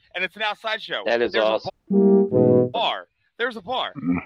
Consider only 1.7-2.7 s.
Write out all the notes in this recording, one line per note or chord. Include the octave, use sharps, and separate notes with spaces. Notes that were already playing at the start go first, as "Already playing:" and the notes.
G3 G#3 A#3 E4 G4
A1 G#2 B2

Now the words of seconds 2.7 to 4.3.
a bar. There's a bar. Mhm.